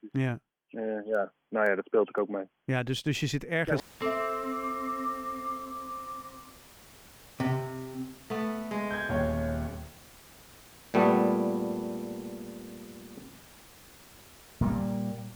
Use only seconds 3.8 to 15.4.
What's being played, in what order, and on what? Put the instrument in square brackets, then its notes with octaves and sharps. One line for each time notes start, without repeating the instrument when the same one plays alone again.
[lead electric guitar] C4 [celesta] A4 E5 [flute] D6
[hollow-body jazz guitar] C3
[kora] A3 B3
G#3
[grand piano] G6 G#6
D#1 D#2 C#5
[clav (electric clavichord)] A#2 G3 A3 B3
[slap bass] A#2 G3 A#3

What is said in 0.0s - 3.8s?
Dus, Ja, eh, ja, nou ja, dat speelt ook mee. ja dus, dus je zit Zeg ergens...